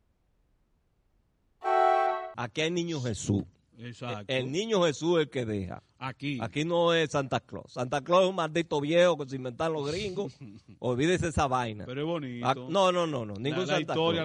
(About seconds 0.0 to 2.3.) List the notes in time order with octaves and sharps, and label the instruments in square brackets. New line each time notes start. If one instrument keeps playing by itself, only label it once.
[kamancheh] F#4 E5 [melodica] A4 G5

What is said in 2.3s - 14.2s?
Aquí hay niño Jesús. Exacto. El niño Jesús es el que deja. Aquí. Aquí no es Santa Claus. Santa Claus es un maldito viejo que se inventaron los gringos. Olvídese esa vaina. Pero es bonito. Ah, no, no, no, no. Ningún la Santa historia, Claus.